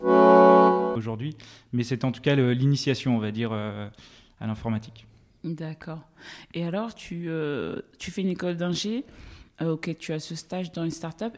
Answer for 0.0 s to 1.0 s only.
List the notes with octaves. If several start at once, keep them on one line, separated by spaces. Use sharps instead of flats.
F#3 A3 C#4 F#4 B4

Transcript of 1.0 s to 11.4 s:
aujourd'hui. Mais c'est en tout cas l'initiation, on va dire, euh, à l'informatique. D'accord. Et alors, tu, euh, tu fais une école d'ingé. ok, tu as ce stage dans une start-up.